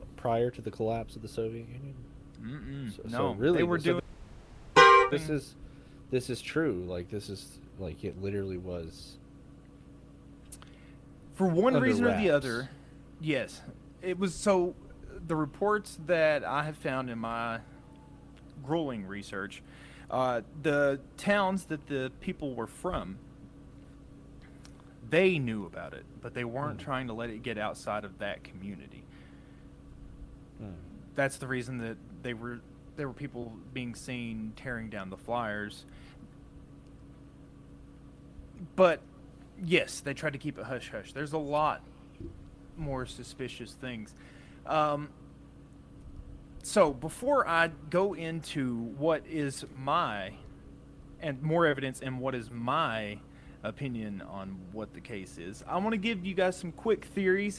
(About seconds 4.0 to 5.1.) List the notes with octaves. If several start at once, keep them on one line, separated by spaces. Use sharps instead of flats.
G4 A#4 B4 C6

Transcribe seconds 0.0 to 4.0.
prior to the collapse of the Soviet Union? Mm-mm. So, no, so really, they were so doing.